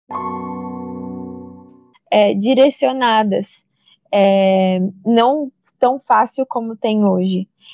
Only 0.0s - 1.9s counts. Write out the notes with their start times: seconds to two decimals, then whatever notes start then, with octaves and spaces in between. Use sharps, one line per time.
0.11 F#2 B2 B3 A5 C6 C#6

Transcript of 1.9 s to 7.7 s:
é, direcionadas, é, não tão fácil como tem hoje.